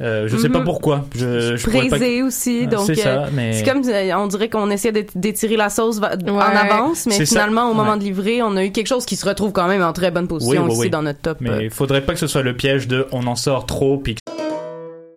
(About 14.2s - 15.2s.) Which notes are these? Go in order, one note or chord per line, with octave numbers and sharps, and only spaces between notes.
E4
D#4
E3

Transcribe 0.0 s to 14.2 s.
Euh, je sais pas Mhm. pourquoi. Je, je pas- Praisé aussi, Ah, donc c'est ça, euh, mais c'est comme euh, on dirait qu'on essaie d'é- d'étirer la sauce en avance, mais ça. finalement au moment Ouais. de livrer, on a eu quelque chose qui se retrouve quand même en très bonne position Oui, oui, aussi oui. dans notre top. Mais euh. il faudrait pas que ce soit le piège de on en sort trop puis que